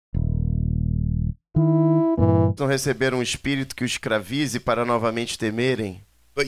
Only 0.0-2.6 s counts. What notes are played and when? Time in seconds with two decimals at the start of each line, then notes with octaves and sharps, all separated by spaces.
0.14 D#1
1.56 D#3 E4
2.18 G2 A#2 E3 A#3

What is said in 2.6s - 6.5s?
não receberam um espírito que os escravize para novamente temerem, but